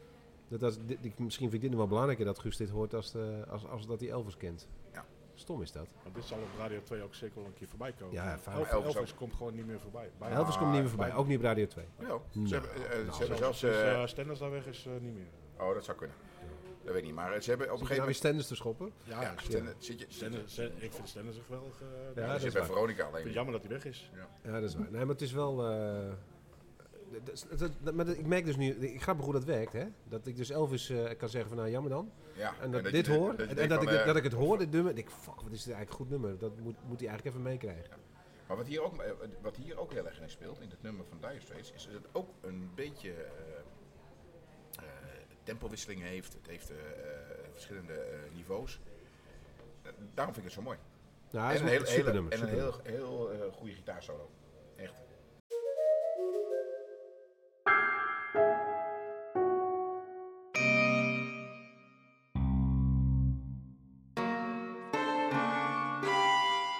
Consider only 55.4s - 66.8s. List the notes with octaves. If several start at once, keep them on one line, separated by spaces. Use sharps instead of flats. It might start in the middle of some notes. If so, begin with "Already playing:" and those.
A#4
C#5
D#5
E5
F#4
G#4
C5
D6 E6 F6 G6 G#6 C7
G#4 E5
F#4
C3 G3 A#3 D#5 D7
C2
F#3 A#3
D4 A4 C5
C#3 A#3 D4 C#6
G4 F5 B5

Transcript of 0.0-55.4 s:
Dat als, dit, ik, misschien vind ik dit nog wel belangrijker dat Guus dit hoort als, de, als, als dat hij Elvis kent. Ja. Stom is dat. Want dit zal op Radio 2 ook zeker wel een keer voorbij komen. Ja. Elvis, Elvis Elvis ook. komt gewoon niet meer voorbij. Bijna. Elvis komt niet meer voorbij, ook niet op Radio 2. Ja, Nou, ze hebben, eh, nou, ze hebben zelfs... Sinds eh, eh, Stenders daar weg is, eh, niet meer. oh, dat zou kunnen. Dat weet ik niet. Maar ze hebben op een weer gegeven moment... Stenders te schoppen? Ja, Ja, Stende- zit je, Stenders, Sten- ik vind Stenders echt wel... eh, Ja, ja, dat zit is bij. Veronica Ik vind alleen. het jammer dat hij weg is. Ja, dat is waar. Nee, maar het is wel... dat dat- dat- maar ik merk dus nu, ik grappig hoe dat werkt, hè? Dat ik dus Elvis eh, kan zeggen van nou jammer dan. Ja, En dat, dit hoor. En, dat, van, ik, het- eh, dat ik het hoor, dit nummer. En ik, fuck, wat is dit eigenlijk een goed nummer. Dat moet, moet hij eigenlijk even meekrijgen. Maar wat hier, ook, eh, wat hier ook heel erg in speelt, in het nummer van Dire Straits, is dat het ook een beetje eh, eh, tempowisseling heeft. Het heeft verschillende niveaus. Daarom vind ik het zo mooi. Nou, is en een een hele, hele, nummer. en een heel, heel goede gitaarsolo. Echt.